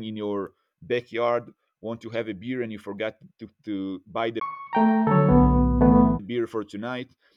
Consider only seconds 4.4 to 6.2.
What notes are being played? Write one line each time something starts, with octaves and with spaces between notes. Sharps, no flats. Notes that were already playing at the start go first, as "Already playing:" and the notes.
C#6
A3 G5 A#5
D3 F#3 A4 C#5
B1 A2 B3
E3 A3 B3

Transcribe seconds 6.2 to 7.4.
beer for tonight.